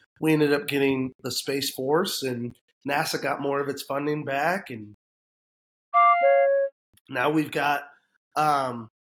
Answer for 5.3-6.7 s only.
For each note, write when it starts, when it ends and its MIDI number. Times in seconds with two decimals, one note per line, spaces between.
5.94 6.44 77
5.94 6.12 86
6.22 6.65 73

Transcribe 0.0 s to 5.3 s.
we ended up getting the Space Force, and NASA got more of its funding back, and